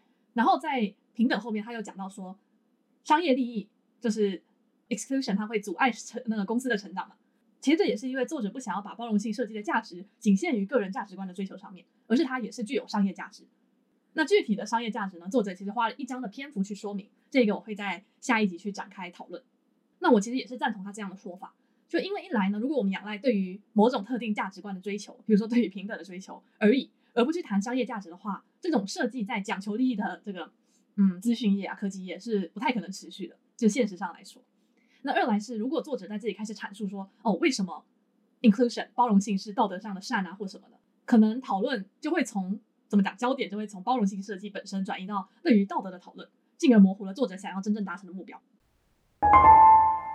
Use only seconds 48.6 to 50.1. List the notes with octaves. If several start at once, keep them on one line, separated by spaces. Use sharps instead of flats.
G#5
C6
A5